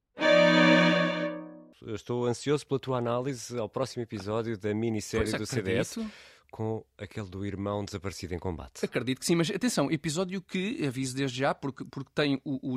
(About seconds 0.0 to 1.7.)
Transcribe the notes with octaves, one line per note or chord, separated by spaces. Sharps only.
F3 B3 D#4 C#5 D5